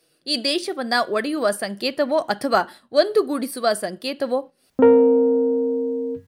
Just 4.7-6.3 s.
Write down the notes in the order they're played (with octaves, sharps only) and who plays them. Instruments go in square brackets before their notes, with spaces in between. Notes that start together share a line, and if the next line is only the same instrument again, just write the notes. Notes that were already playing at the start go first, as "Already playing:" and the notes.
[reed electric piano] C4 A#4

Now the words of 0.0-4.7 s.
ಈ ದೇಶವನ್ನ ಒಡೆಯುವ ಸಂಕೇತವೋ ಅಥವಾ ಒಂದುಗೂಡಿಸುವ ಸಂಕೇತವೋ?